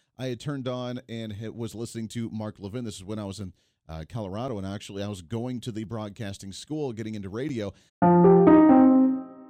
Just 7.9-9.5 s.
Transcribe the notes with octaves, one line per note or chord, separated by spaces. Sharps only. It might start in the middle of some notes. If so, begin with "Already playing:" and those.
F3
G4
D#4
C4